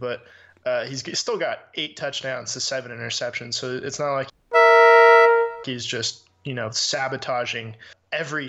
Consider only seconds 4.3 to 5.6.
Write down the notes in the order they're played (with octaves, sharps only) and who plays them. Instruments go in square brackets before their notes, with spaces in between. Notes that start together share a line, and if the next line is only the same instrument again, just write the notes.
[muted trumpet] A#4 [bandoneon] E5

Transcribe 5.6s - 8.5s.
he's just you know sabotaging every